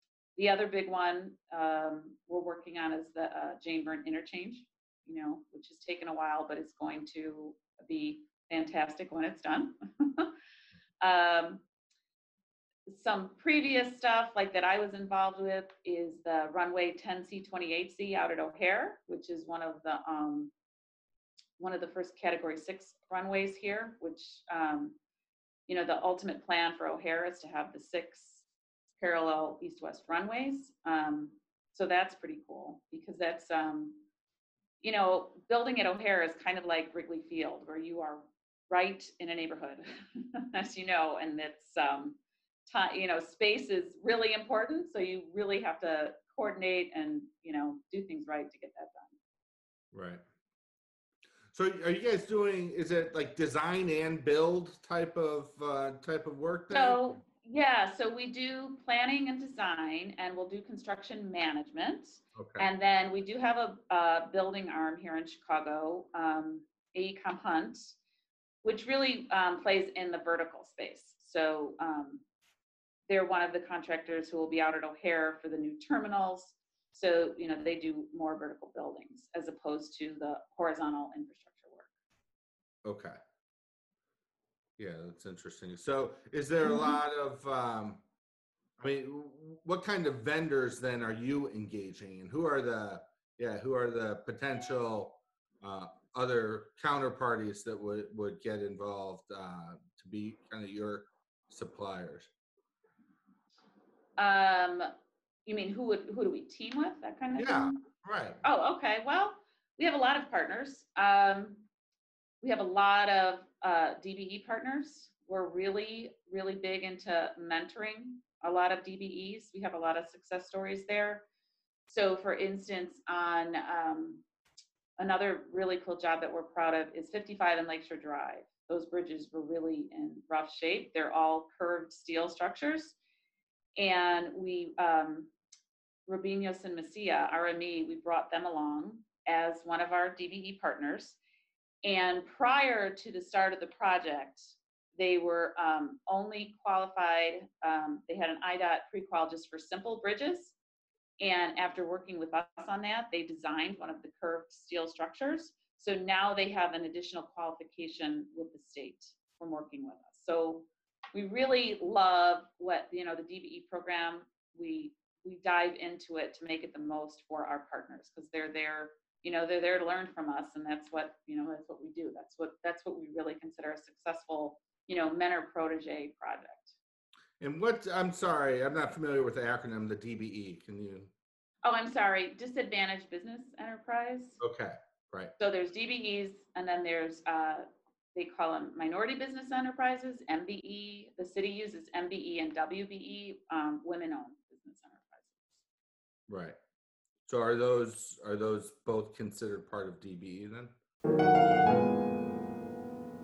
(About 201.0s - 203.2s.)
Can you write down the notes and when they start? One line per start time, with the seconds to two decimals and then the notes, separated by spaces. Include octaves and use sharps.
201.04 D#3 F#3 A#3
201.19 F#5
201.35 F5
201.51 F#5
201.65 A#2 G#3 B3 G#5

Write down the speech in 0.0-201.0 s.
the other big one um, we're working on is the uh, Jane Byrne interchange, you know, which has taken a while, but it's going to be fantastic when it's done. um, some previous stuff like that I was involved with is the runway 10C28C out at O'Hare, which is one of the um, one of the first Category Six runways here, which um, you know, the ultimate plan for O'Hare is to have the six parallel east-west runways. Um, so that's pretty cool because that's, um, you know, building at O'Hare is kind of like Wrigley Field, where you are right in a neighborhood, as you know, and it's, um, time, you know, space is really important. So you really have to coordinate and, you know, do things right to get that done. Right. So are you guys doing, is it like design and build type of, uh, type of work then? So, yeah, so we do planning and design and we'll do construction management. Okay, And then we do have a, a building arm here in Chicago, um, AECOM Hunt, which really um, plays in the vertical space. So um, they're one of the contractors who will be out at O'Hare for the new terminals. So, you know, they do more vertical buildings as opposed to the horizontal infrastructure work. okay. Yeah, that's interesting. So is there a lot of, um, I mean, what kind of vendors then are you engaging and who are the, yeah, who are the potential, uh, other counterparties that would, would get involved, uh, to be kind of your suppliers? Um, you mean who would, who do we team with, that kind of Yeah. thing? Right. Oh, okay. Well, we have a lot of partners. Um, we have a lot of uh, DBE partners. We're really, really big into mentoring a lot of DBEs. We have a lot of success stories there. So, for instance, on um, another really cool job that we're proud of is 55 and Lakeshore Drive. Those bridges were really in rough shape. They're all curved steel structures. And we, um, Rubinos and Mesia, RME, we brought them along as one of our DBE partners. And prior to the start of the project, they were um, only qualified, um, they had an IDOT pre-qual just for simple bridges. And after working with us on that, they designed one of the curved steel structures. So now they have an additional qualification with the state from working with us. So we really love what, you know, the DBE program, we we dive into it to make it the most for our partners because they're there you know they're there to learn from us and that's what you know that's what we do that's what that's what we really consider a successful you know mentor protege project And what, I'm sorry, I'm not familiar with the acronym, the DBE. Can you? oh i'm sorry disadvantaged business enterprise Okay, right. so there's dbes and then there's uh, they call them minority business enterprises, MBE. The city uses MBE and WBE, um, women-owned business enterprises. Right. So are those, are those both considered part of DBE then?